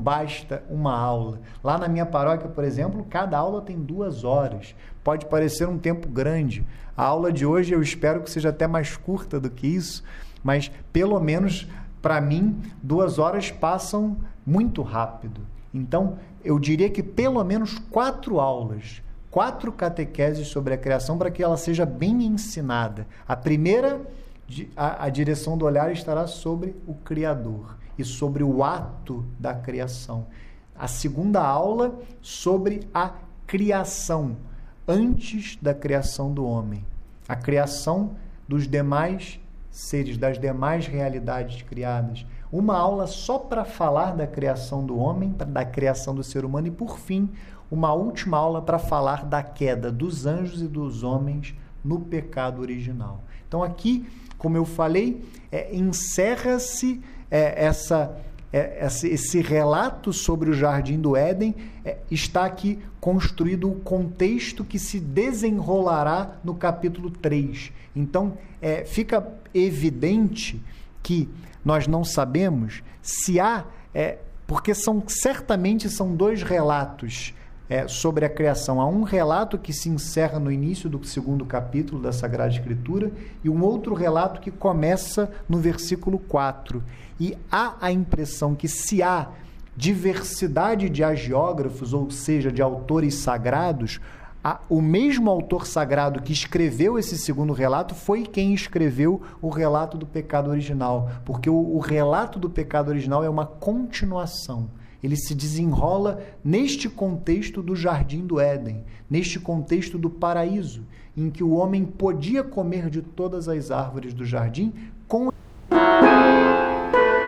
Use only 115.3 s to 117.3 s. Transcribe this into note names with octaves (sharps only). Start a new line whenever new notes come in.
F#3 E4 F4
F2 C4 G#4 G#5
A3 B4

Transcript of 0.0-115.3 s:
basta uma aula. Lá na minha paróquia, por exemplo, cada aula tem duas horas. Pode parecer um tempo grande. A aula de hoje eu espero que seja até mais curta do que isso, mas pelo menos para mim, duas horas passam muito rápido. Então, eu diria que pelo menos quatro aulas, quatro catequeses sobre a criação para que ela seja bem ensinada. A primeira, a, a direção do olhar estará sobre o Criador e sobre o ato da criação. A segunda aula sobre a criação, antes da criação do homem. A criação dos demais seres, das demais realidades criadas. Uma aula só para falar da criação do homem, da criação do ser humano, e por fim, uma última aula para falar da queda dos anjos e dos homens no pecado original. Então, aqui, como eu falei, é, encerra-se é, essa, é, esse relato sobre o jardim do Éden é, está aqui construído o contexto que se desenrolará no capítulo 3. Então, é, fica evidente que nós não sabemos se há, é, porque são certamente são dois relatos é, sobre a criação. Há um relato que se encerra no início do segundo capítulo da Sagrada Escritura e um outro relato que começa no versículo 4. E há a impressão que se há diversidade de agiógrafos, ou seja, de autores sagrados, o mesmo autor sagrado que escreveu esse segundo relato foi quem escreveu o relato do pecado original, porque o, o relato do pecado original é uma continuação ele se desenrola neste contexto do jardim do Éden, neste contexto do paraíso, em que o homem podia comer de todas as árvores do jardim, com